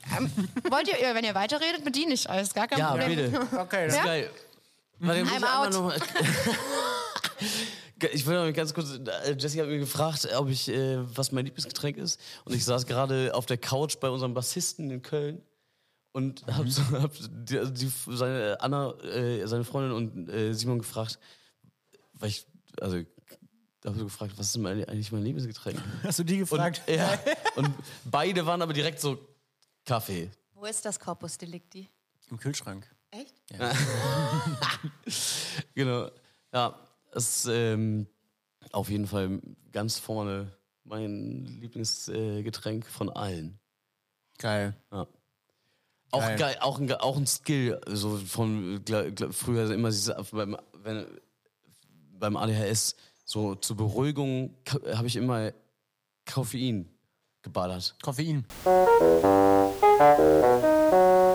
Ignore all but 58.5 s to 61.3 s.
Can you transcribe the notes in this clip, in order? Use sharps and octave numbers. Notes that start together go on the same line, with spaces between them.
F#3
A#4
E2
G2
G#4
D3
D#2
B2
D#4
F#3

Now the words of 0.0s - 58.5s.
Ähm, wollt ihr, wenn ihr weiterredet, bediene ich alles, gar kein Ja, Problem. bitte. Okay, Das ist Ja? geil. Warte, muss I'm out. noch Ich will noch ganz kurz, äh, Jessie hat mich gefragt, ob ich, äh, was mein Lieblingsgetränk ist. Und ich saß gerade auf der Couch bei unserem Bassisten in Köln und hab, so, hab die, also die, seine Anna, äh, seine Freundin und äh, Simon gefragt, weil ich, also, da habe so gefragt, was ist mein, eigentlich mein Lieblingsgetränk? Hast du die Und, gefragt? ja, und beide waren aber direkt so Kaffee. Wo ist das Corpus Delicti? Im Kühlschrank. Echt? Genau. Ja, es ist ähm, auf jeden Fall ganz vorne mein Lieblingsgetränk äh, von allen. Geil. Ja. Auch Geil. geil, auch ein, auch ein Skill, so von gla- gla- früher immer beim, wenn, beim ADHS so zur Beruhigung habe ich immer Koffein geballert. Koffein.